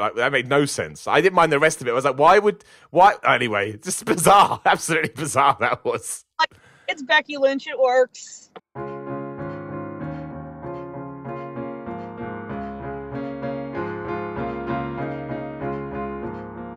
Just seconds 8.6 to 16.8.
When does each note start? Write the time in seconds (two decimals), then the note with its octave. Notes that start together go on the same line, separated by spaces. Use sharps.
8.75 C#3 G#3 C#4 F4
9.06 C#3 G#3 C#4 F4
9.38 G#2 D#3 C#4 F4
9.69 G#2 D#3 C#4 F4
9.99 D#2 D#3 C#4
10.31 D#2 D#3 C#4
10.62 C#3 F3 C#4 F4
10.93 C#3 F3 C#4 F4
11.25 C#3 A#3 C#4 F4
11.55 C#3 A#3 C#4 F4
11.86 G#2 F3 A#3
12.17 G#2 F3 A#3
12.49 C#2 C#3 G#3
12.80 C#2 C#3 G#3
13.12 C#3 A#3 C#4
13.42 C#3 A#3 C#4
13.73 G#2 F3 G#3 F4
14.04 G#2 F3 G#3 F4
14.36 C#2 C#3 A#3 F4
14.67 C#2 C#3 A#3 F4
14.98 C#3 A#3 D#4
15.29 C#3 A#3 D#4
15.60 C#2 C#3 G#3 F4
15.91 C#2 C#3 G#3 F4
16.22 G#2 F3 A#3
16.55 F3 A#3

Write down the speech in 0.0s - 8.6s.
Like that made no sense. I didn't mind the rest of it. I was like, why would why? Anyway, just bizarre. Absolutely bizarre. That was. it's Becky Lynch. It works.